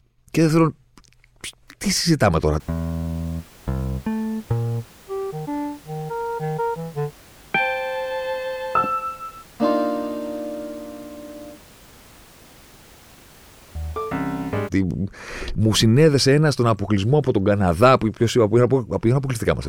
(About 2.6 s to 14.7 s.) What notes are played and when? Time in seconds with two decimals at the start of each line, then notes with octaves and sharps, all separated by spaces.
2.68 E2
3.68 C2
4.06 A3
4.51 A#2
5.09 G4
5.32 D#3
5.47 D4
5.86 D#3
6.10 A#4
6.40 D#3
6.59 A#4
6.76 E3
6.96 D3
7.54 C5 G5 A5
8.75 E6
9.60 A#3 D4 D#4 F4
13.75 D#2
13.96 A4 D6
14.11 C2 E3 C#4
14.53 G#2 G3 G#3 D4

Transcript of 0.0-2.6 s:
Και δεύτερον, τι συζητάμε τώρα.